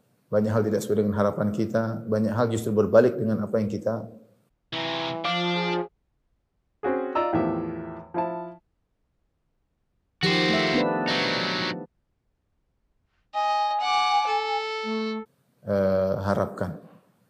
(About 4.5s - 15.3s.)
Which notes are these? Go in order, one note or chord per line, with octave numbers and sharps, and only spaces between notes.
C3 E3 F#3
F3 D4 F5 D6
G#4
C4 C#4 F#4 G#4
F4 D5 D#5 A#5 E6
E2 A2 D#3 F3 G4 E5
F3 E4 A5
D#3 F3 F#4 G4 C5
A3 E5
B3 D4 B4
F#3 D#4
D#5 G#5
F#5 D6
A4
A3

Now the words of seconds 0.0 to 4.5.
banyak hal tidak sesuai dengan harapan kita, banyak hal justru berbalik dengan apa yang kita